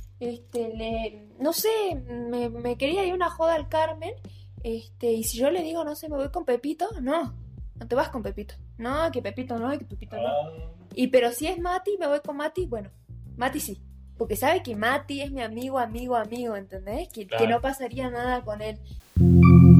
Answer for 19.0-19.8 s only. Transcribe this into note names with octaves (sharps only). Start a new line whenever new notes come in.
F2 C3 F3
D6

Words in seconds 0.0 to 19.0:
Este, le, no sé, me, me quería ir una joda al Carmen, este, y si yo le digo, no sé, me voy con Pepito, no, no te vas con Pepito. No, que Pepito no, que Pepito no. Ah, Y pero si es Mati, me voy con Mati, bueno, Mati sí. Porque sabe que Mati es mi amigo, amigo, amigo, ¿entendés? Que, Claro. que no pasaría nada con él.